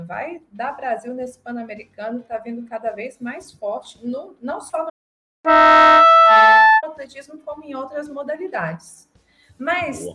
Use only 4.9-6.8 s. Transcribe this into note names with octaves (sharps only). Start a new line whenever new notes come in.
D#4 E5
A5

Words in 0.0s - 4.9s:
Vai dar Brasil nesse Pan-Americano, está vindo cada vez mais forte, no, não só no